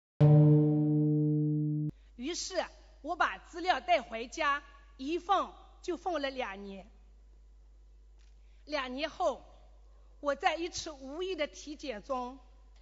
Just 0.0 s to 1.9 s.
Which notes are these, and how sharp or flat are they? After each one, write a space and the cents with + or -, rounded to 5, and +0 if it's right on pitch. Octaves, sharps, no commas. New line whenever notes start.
D3 +45